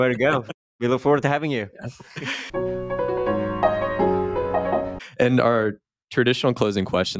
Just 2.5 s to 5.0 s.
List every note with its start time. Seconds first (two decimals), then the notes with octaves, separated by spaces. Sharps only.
2.53 B2 F#3 C#5
2.90 C#5
2.99 B4
3.08 F#4
3.17 B4
3.26 G#2 F#3 C#5
3.63 D#5
3.81 C#5
3.99 F#2 F#3 G#4
4.36 B4
4.54 D#5
4.65 C#5
4.72 F#2 F#3 D#5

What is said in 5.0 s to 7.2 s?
And our traditional closing question